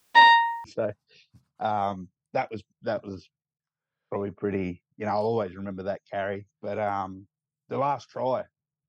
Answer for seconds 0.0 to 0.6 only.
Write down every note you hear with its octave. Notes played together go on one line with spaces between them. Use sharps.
A#5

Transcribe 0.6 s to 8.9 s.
So um, that was that was probably pretty. You know, I'll always remember that carry. But um, the last try,